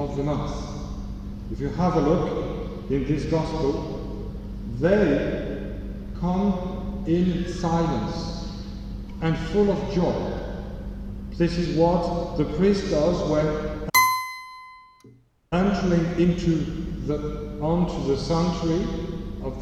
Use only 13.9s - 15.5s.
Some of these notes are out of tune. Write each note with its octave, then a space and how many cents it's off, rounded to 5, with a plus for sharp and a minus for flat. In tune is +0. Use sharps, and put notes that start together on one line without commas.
C6 -40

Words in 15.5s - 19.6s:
entering into the, onto the sanctuary of